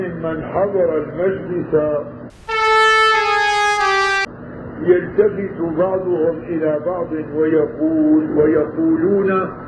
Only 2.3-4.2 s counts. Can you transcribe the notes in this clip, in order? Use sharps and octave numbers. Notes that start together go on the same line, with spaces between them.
A4
G#4
G4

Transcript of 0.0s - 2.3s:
ممن حضر المجلس